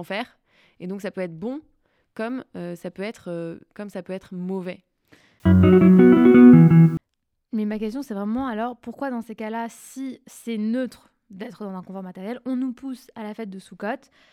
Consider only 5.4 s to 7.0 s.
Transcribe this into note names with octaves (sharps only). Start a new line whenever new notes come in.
F#2 E4
F#3 D#4
F#4
F#3 E4
B3 F#4
B3 E4
F#4
B3
E3
E3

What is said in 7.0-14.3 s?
Mais ma question, c'est vraiment alors, pourquoi dans ces cas-là, si c'est neutre, d'être dans un confort matériel, on nous pousse à la fête de Soukhot